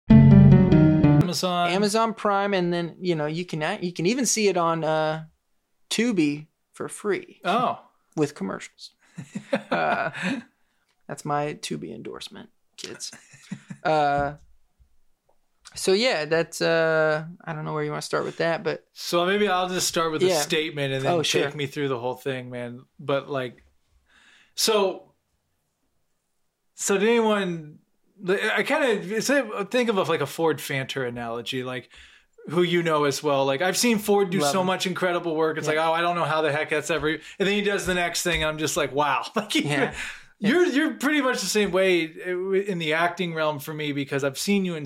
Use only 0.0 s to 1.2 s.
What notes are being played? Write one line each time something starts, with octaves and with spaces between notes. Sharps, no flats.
F#1 F#2 C#3 A3
G3
F#3
D#3
D3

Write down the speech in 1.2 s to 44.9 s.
Amazon. Amazon Prime and then, you know, you can you can even see it on uh Tubi for free Oh, with commercials. uh, that's my Tubi endorsement, kids. Uh, so yeah, that's uh, I don't know where you want to start with that, but So maybe I'll just start with a statement and then Oh, sure. take me through the whole thing, man. But like, so, so did anyone? I kind of think of like a Ford Fanter analogy, like who you know as well. Like I've seen Ford do Love so him. much incredible work. It's Yeah. like, oh, I don't know how the heck that's ever. And then he does the next thing. I'm just like, wow, like Yeah. you're you're pretty much the same way in the acting realm for me because I've seen you in